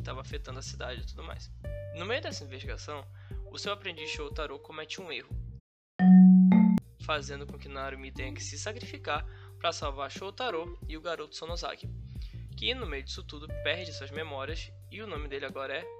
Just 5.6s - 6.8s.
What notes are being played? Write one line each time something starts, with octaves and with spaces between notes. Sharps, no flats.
F#3
A3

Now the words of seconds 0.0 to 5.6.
estava afetando a cidade e tudo mais. No meio dessa investigação, o seu aprendiz Shotaro comete um erro,